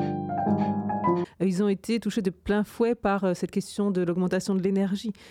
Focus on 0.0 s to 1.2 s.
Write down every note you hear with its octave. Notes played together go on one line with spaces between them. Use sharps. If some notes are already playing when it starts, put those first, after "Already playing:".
Already playing: G2 D3 F3 G5
F5
G5
G#2 D#3 G3 G#5
G#5
G#5
F3 B5